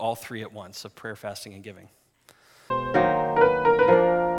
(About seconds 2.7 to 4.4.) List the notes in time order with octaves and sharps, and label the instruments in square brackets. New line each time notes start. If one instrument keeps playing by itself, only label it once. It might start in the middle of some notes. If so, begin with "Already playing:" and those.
Already playing: [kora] B2 G#3 [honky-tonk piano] C5
[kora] D#3 F#3 A#3 D#4
[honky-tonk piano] A#4
B4
A#4
B4
[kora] F3 A#3 D4 [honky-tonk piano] A#4